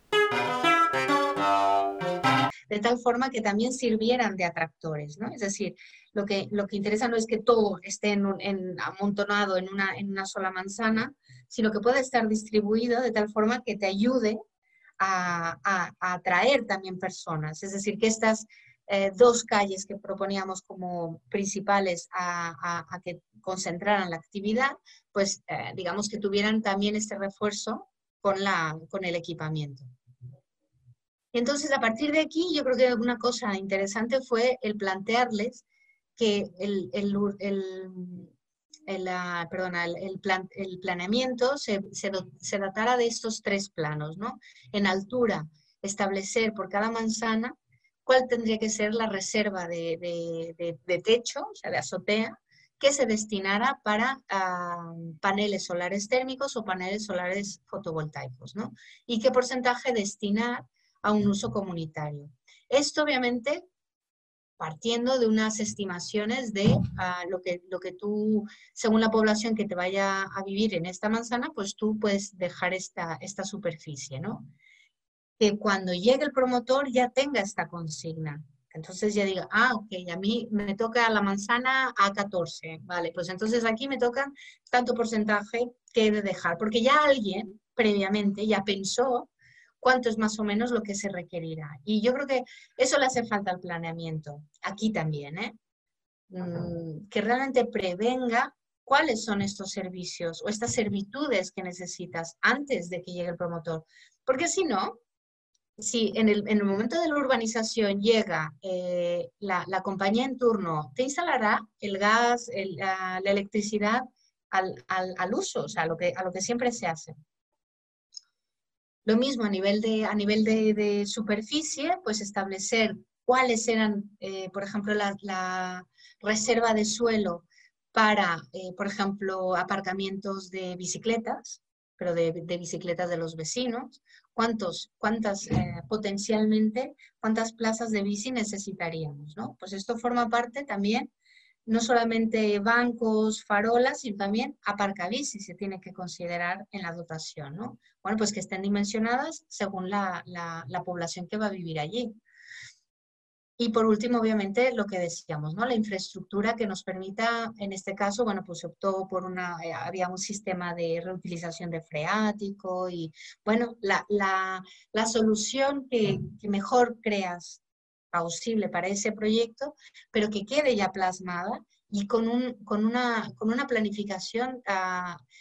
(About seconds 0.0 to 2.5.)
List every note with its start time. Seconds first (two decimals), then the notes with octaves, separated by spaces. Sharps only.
0.12 G#4
0.31 A#2
0.47 B3
0.63 E4
0.93 C3
1.08 C#4
1.36 G2
2.01 F3
2.23 B2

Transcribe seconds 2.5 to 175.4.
de tal forma que también sirvieran de atractores, ¿no? Es decir, lo que, lo que interesa no es que todo esté en, amontonado en una, en una sola manzana, sino que pueda estar distribuido de tal forma que te ayude a atraer también personas. Es decir, que estas eh, dos calles que proponíamos como principales a, que concentraran la actividad, pues eh, digamos que tuvieran también este refuerzo con, la, con el equipamiento. Entonces, a partir de aquí, yo creo que una cosa interesante fue el plantearles que el, el, el, el, plan, el planeamiento se, se, se, datara de estos tres planos, ¿no? En altura, establecer por cada manzana cuál tendría que ser la reserva de, techo, o sea, de azotea, que se destinara para ah, paneles solares térmicos o paneles solares fotovoltaicos, ¿no? Y qué porcentaje destinar a un uso comunitario. Esto obviamente partiendo de unas estimaciones de ah, lo, que, lo que tú, según la población que te vaya a vivir en esta manzana, pues tú puedes dejar esta, esta superficie, ¿no? Que cuando llegue el promotor ya tenga esta consigna. Entonces ya diga, ah, ok, a mí me toca la manzana a 14, vale, pues entonces aquí me toca tanto porcentaje que he de dejar, porque ya alguien previamente ya pensó cuánto es más o menos lo que se requerirá. Y yo creo que eso le hace falta al planeamiento, aquí también, ¿eh? Mm, que realmente prevenga cuáles son estos servicios o estas servitudes que necesitas antes de que llegue el promotor. Porque si no, si en el, momento de la urbanización llega eh, la, compañía en turno, te instalará el gas, la, electricidad al, uso, o sea, a lo, que, a lo que siempre se hace. Lo mismo a nivel de, a nivel de, superficie, pues establecer cuáles eran, eh, por ejemplo, la, reserva de suelo para, eh, por ejemplo, aparcamientos de bicicletas, pero de, bicicletas de los vecinos, cuántos, cuántas eh, potencialmente, cuántas plazas de bici necesitaríamos, ¿no? Pues esto forma parte también, no solamente bancos, farolas, sino también aparcabici se tiene que considerar en la dotación, ¿no? Bueno, pues que estén dimensionadas según la, la población que va a vivir allí. Y por último, obviamente, lo que decíamos, ¿no? La infraestructura que nos permita, en este caso, bueno, pues se optó por una, eh, había un sistema de reutilización de freático y, bueno, la, la, la solución que, que, mejor creas posible para ese proyecto, pero que quede ya plasmada y con, un, con, una, con una planificación ah,